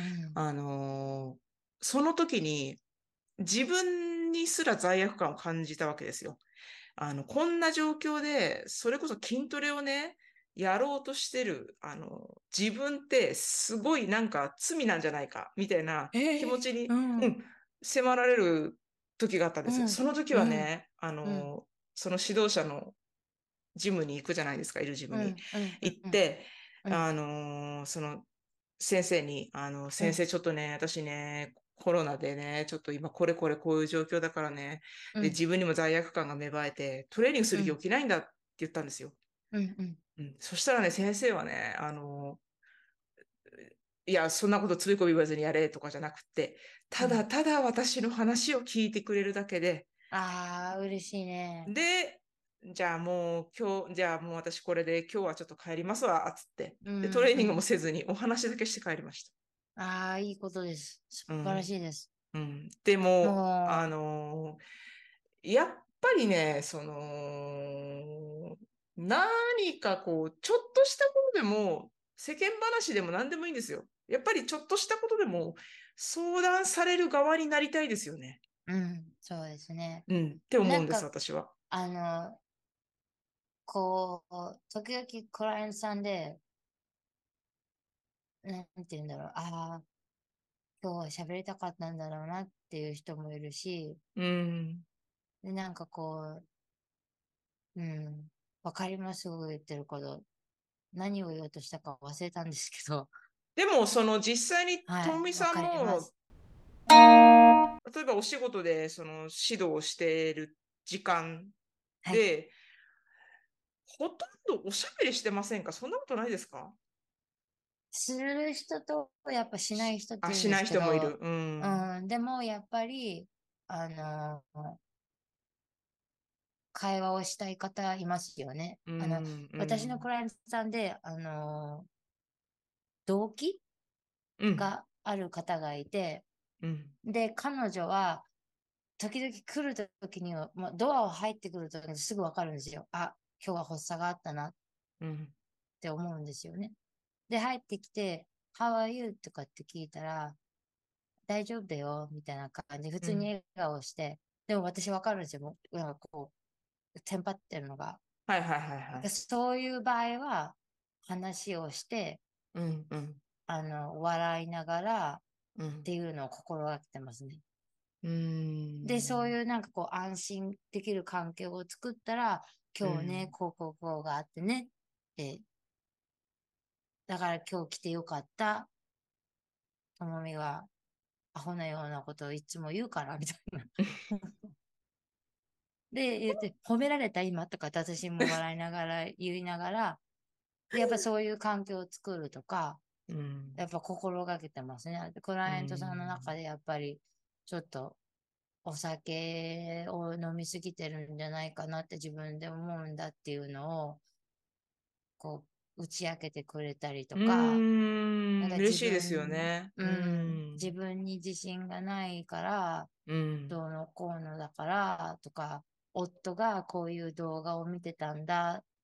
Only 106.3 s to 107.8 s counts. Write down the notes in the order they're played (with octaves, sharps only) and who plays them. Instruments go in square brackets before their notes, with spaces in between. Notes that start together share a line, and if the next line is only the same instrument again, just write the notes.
[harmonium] A#3 [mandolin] D#4